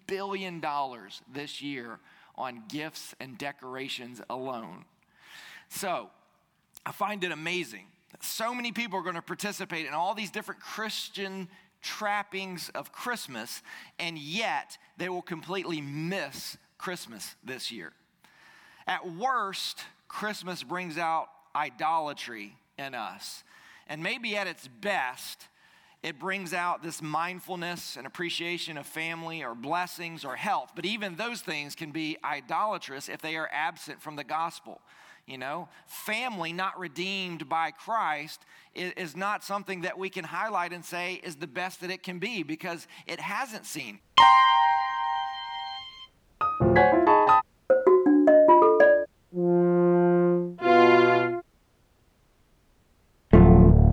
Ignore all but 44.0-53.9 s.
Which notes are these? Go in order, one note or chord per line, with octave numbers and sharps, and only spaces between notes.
G5 A#5 C6 C7
D#6
D1 F3
C5 C#5 F#5 G#5 G#6 B6
E4 F4
D#4 G#4 A5 B5 C#6
G5 A5 B5 D#6
C5
F#4
D4
D#5
F4
A4
D5
F3
B2 F4
D1 F#2 F3 A3